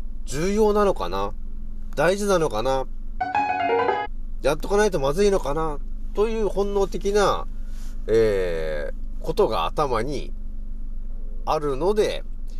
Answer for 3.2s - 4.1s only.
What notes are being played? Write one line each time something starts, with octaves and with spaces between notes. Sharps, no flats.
F#5
G#5
F#5
F5
A#4
B4
G#4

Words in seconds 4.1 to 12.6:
やっとかないとまずいのかな？という本能的な、えー、ことが頭にあるので、